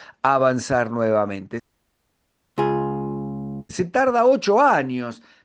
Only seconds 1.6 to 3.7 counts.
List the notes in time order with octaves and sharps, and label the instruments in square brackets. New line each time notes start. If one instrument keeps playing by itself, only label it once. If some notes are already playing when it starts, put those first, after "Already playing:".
[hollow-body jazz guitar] C#2 F4 G#4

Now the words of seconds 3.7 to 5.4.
Se tarda ocho años